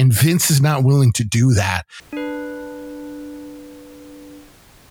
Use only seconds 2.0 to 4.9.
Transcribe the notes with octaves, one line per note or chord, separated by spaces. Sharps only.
D4 B4